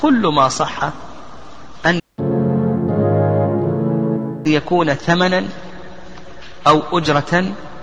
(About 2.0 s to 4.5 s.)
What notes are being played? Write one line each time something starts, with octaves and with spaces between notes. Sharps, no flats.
F#2 C#3 F3 A3
G#2 D#3 G#3 C#4 F4
C#3 E3 A3